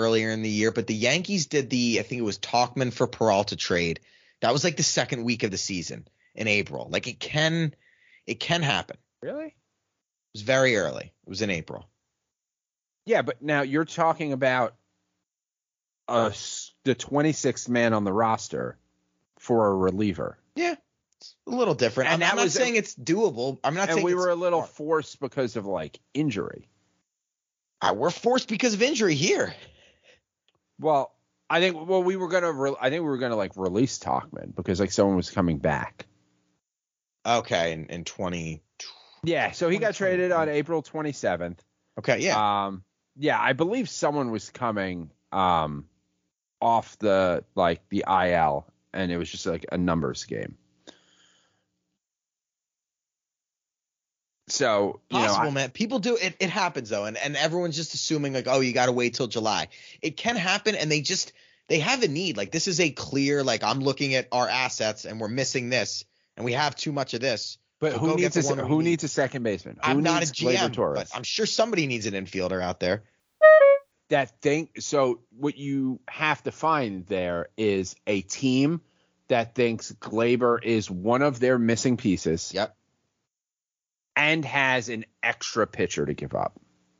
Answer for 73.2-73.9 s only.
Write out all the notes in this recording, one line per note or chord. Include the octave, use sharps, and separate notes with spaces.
D#5
C#5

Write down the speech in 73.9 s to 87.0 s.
that thing. So what you have to find there is a team that thinks Gleyber is one of their missing pieces Yep. and has an extra pitcher to give up.